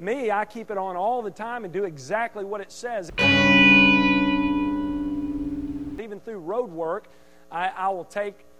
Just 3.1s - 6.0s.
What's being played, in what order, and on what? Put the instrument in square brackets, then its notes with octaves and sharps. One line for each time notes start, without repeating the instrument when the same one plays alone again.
[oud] G2 C#3 C#4 [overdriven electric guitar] B4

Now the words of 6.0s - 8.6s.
Even through road work, I, I will take